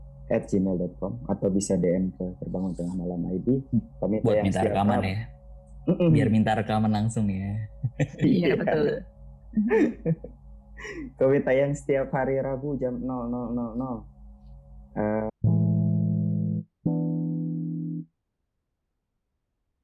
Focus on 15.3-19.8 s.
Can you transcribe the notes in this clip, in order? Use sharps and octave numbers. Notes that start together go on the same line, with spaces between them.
A2 E3 G#3
E3 B3 D4